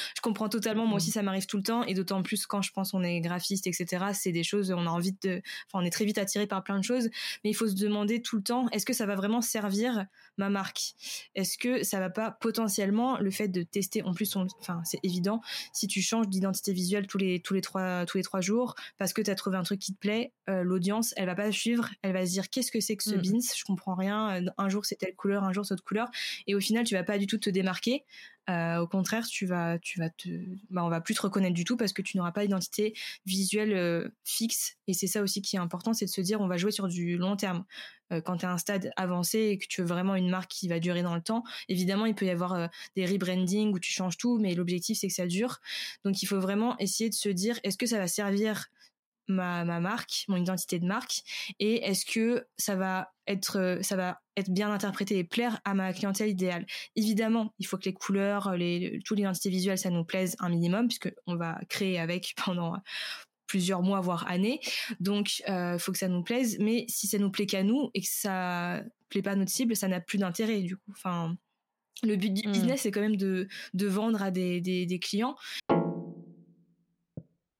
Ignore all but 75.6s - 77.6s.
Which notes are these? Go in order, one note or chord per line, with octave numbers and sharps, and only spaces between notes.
E3 F3 A3 A#3 C4 C#4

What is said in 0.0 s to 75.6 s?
Je comprends totalement. Moi aussi, ça m'arrive tout le temps et d'autant plus quand je pense on est graphiste, etc. C'est des choses, on a envie de, enfin, on est très vite attiré par plein de choses, mais il faut se demander tout le temps, est-ce que ça va vraiment servir ma marque? Est-ce que ça va pas potentiellement le fait de tester En plus, enfin, c'est évident si tu changes d'identité visuelle tous les tous les trois tous les trois jours parce que tu as trouvé un truc qui te plaît, euh, l'audience, elle va pas suivre, elle va se dire qu'est-ce que c'est que ce mm. beans, je comprends rien, un jour c'est telle couleur, un jour c'est autre couleur et au final tu vas pas du tout te démarquer. Euh, au contraire, tu vas tu vas te bah on va plus te reconnaître du tout parce que tu n'auras pas d'identité visuelle euh, fixe et c'est ça aussi qui est important, c'est de se dire on va jouer sur du long terme. Euh, quand tu à un stade avancé et que tu veux vraiment une marque qui va durer dans le temps, évidemment, il peut y avoir euh, des rebranding où tu changes tout, mais l'objectif c'est que ça dure. Donc il faut vraiment essayer de se dire est-ce que ça va servir ma, ma marque, mon identité de marque, et est-ce que ça va être euh, ça va bien interprété et plaire à ma clientèle idéale. Évidemment, il faut que les couleurs, les, toute l'identité visuelle, ça nous plaise un minimum puisque on va créer avec pendant plusieurs mois voire années. Donc euh, faut que ça nous plaise, mais si ça nous plaît qu'à nous et que ça plaît pas à notre cible, ça n'a plus d'intérêt du coup. Enfin le but du hmm. business c'est quand même de, de vendre à des, des, des, clients.